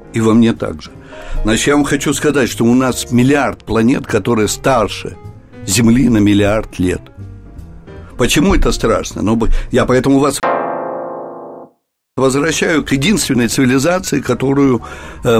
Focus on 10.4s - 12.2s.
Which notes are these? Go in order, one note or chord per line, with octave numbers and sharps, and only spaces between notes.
E2 A#2 C#3 F3 C4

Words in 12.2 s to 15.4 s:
возвращаю к единственной цивилизации, которую э,